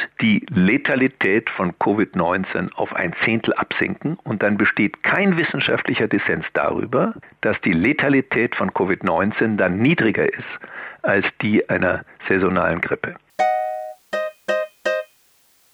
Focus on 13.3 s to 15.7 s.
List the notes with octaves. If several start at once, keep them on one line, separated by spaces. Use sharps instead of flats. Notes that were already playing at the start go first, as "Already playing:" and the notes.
D#5 F#5
C5 D#5
C5 D#5
C5 D#5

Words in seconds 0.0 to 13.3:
die Letalität von Covid-19 auf ein Zehntel absinken und dann besteht kein wissenschaftlicher Dissens darüber, dass die Letalität von Covid-19 dann niedriger ist als die einer saisonalen Grippe.